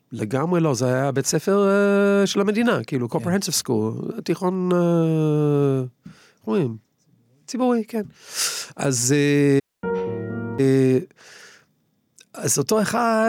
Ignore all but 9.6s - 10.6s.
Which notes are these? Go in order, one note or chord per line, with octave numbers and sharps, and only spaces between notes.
F#3 A#4
A2
A#3